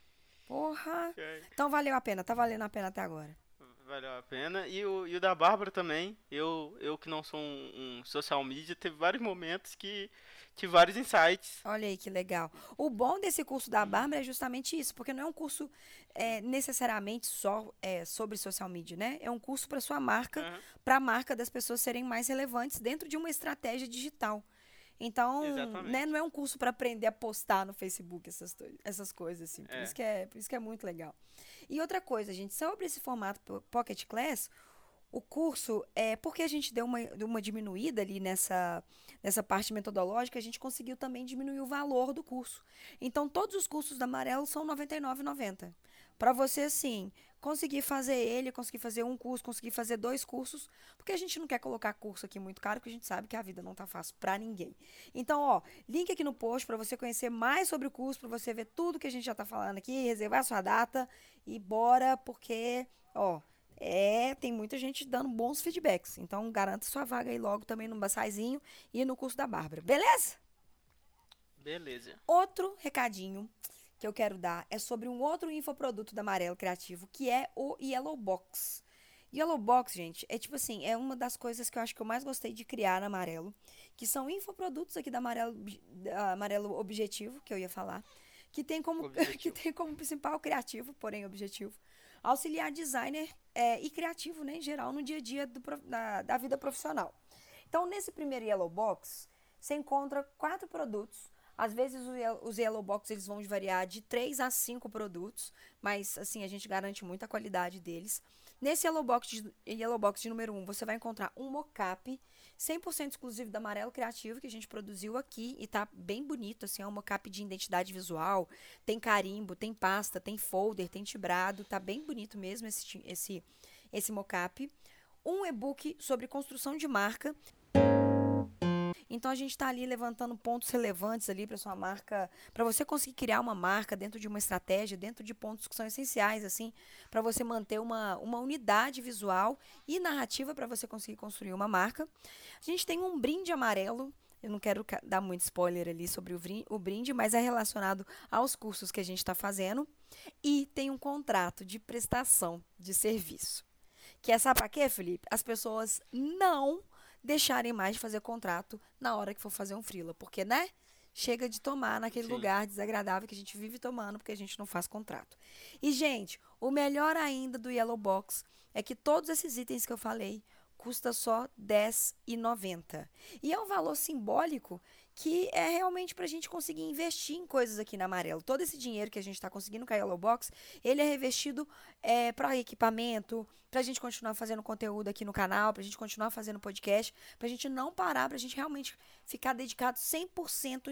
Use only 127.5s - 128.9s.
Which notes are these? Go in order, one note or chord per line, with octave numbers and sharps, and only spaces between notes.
G#2 A#3 C#4
F3